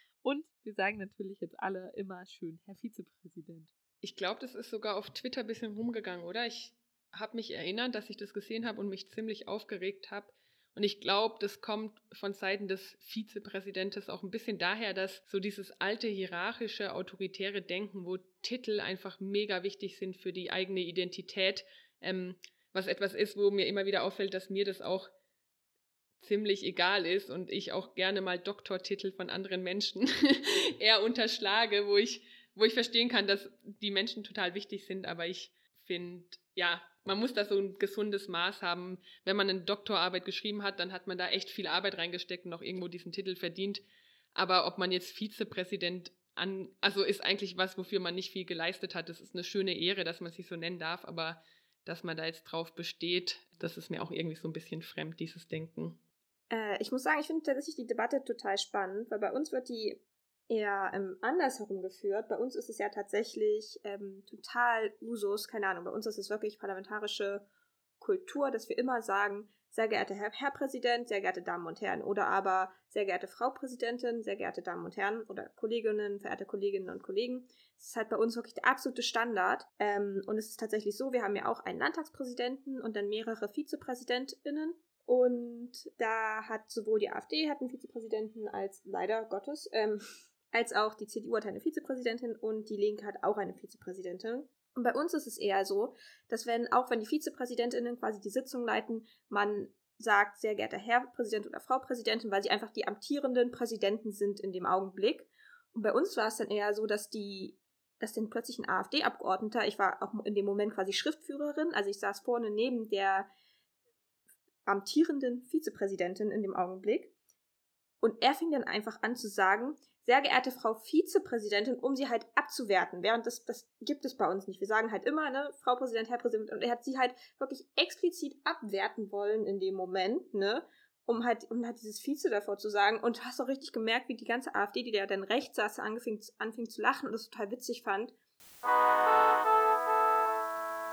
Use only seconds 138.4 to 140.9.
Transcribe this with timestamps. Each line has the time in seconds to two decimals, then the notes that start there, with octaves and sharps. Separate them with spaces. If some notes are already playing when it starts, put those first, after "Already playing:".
138.63 G#3 B3 D#4 F#4 B4
139.03 A4
139.44 B3 E4 A4
139.85 A4
140.24 A3 E4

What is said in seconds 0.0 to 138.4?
Und wir sagen natürlich jetzt alle immer schön, Herr Vizepräsident. Ich glaube, das ist sogar auf Twitter ein bisschen rumgegangen, oder? Ich habe mich erinnert, dass ich das gesehen habe und mich ziemlich aufgeregt habe. Und ich glaube, das kommt von Seiten des Vizepräsidentes auch ein bisschen daher, dass so dieses alte hierarchische, autoritäre Denken, wo Titel einfach mega wichtig sind für die eigene Identität, ähm, was etwas ist, wo mir immer wieder auffällt, dass mir das auch ziemlich egal ist und ich auch gerne mal Doktortitel von anderen Menschen eher unterschlage, wo ich, wo ich verstehen kann, dass die Menschen total wichtig sind, aber ich finde, ja, man muss da so ein gesundes Maß haben. Wenn man eine Doktorarbeit geschrieben hat, dann hat man da echt viel Arbeit reingesteckt und auch irgendwo diesen Titel verdient. Aber ob man jetzt Vizepräsident an, also ist eigentlich was, wofür man nicht viel geleistet hat. Das ist eine schöne Ehre, dass man sich so nennen darf, aber dass man da jetzt drauf besteht, das ist mir auch irgendwie so ein bisschen fremd, dieses Denken. Äh, ich muss sagen, ich finde tatsächlich die Debatte total spannend, weil bei uns wird die eher ähm, andersherum geführt. Bei uns ist es ja tatsächlich ähm, total Usus, keine Ahnung, bei uns ist es wirklich parlamentarische Kultur, dass wir immer sagen, sehr geehrter Herr, Herr Präsident, sehr geehrte Damen und Herren, oder aber sehr geehrte Frau Präsidentin, sehr geehrte Damen und Herren, oder Kolleginnen, verehrte Kolleginnen und Kollegen. Das ist halt bei uns wirklich der absolute Standard. Ähm, und es ist tatsächlich so, wir haben ja auch einen Landtagspräsidenten und dann mehrere VizepräsidentInnen. Und da hat sowohl die AfD hat einen Vizepräsidenten als leider Gottes ähm, als auch die CDU hat eine Vizepräsidentin und die Linke hat auch eine Vizepräsidentin. Und bei uns ist es eher so, dass wenn, auch wenn die Vizepräsidentinnen quasi die Sitzung leiten, man sagt, sehr geehrter Herr Präsident oder Frau Präsidentin, weil sie einfach die amtierenden Präsidenten sind in dem Augenblick. Und bei uns war es dann eher so, dass die, dass dann plötzlich ein AfD-Abgeordneter, ich war auch in dem Moment quasi Schriftführerin, also ich saß vorne neben der amtierenden Vizepräsidentin in dem Augenblick. Und er fing dann einfach an zu sagen, sehr geehrte Frau Vizepräsidentin, um sie halt abzuwerten. Während das, das gibt es bei uns nicht. Wir sagen halt immer, ne, Frau Präsident, Herr Präsident, und er hat sie halt wirklich explizit abwerten wollen in dem Moment, ne, um halt, um halt dieses Vize davor zu sagen. Und du hast auch richtig gemerkt, wie die ganze AfD, die da dann rechts saß, anfing, anfing zu lachen und das total witzig fand.